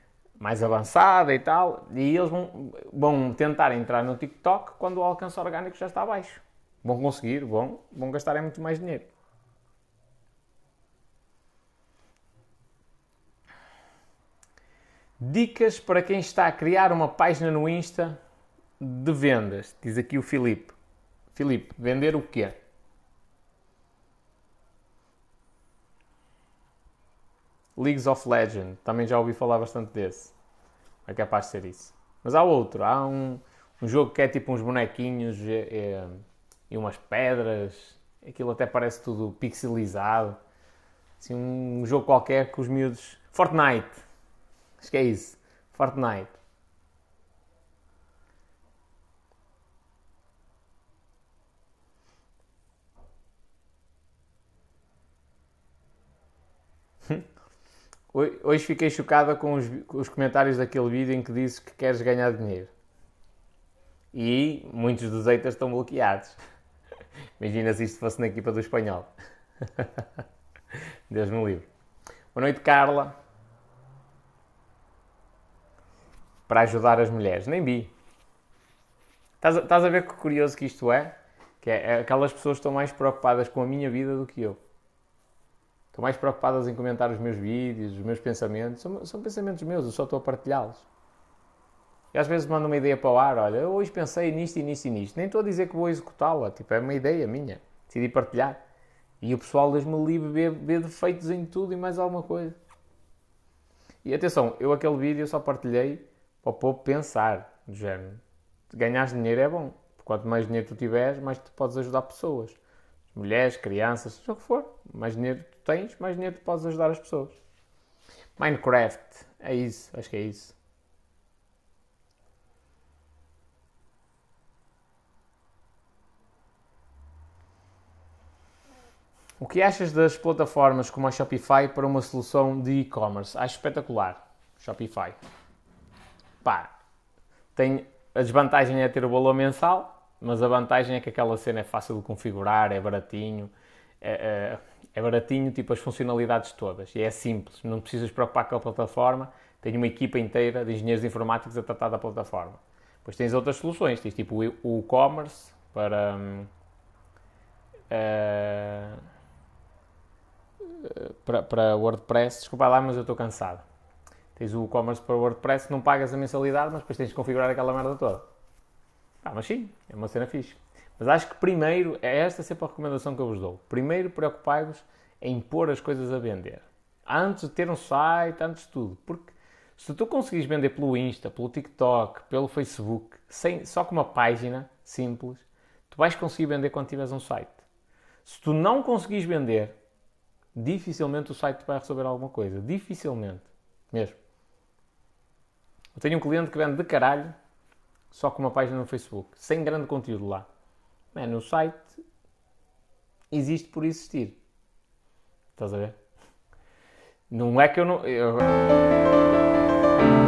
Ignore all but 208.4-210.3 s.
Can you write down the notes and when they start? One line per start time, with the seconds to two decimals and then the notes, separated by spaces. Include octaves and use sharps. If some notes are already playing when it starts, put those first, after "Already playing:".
Already playing: E2 E3 C4 C5
208.48 A4
208.69 D4 D5
208.91 E4 E5
209.05 C5
209.12 D4 D5
209.33 E4 E5
209.54 D4 D5
209.69 C5
209.83 D4 D5
209.98 D2 C3 A3 D4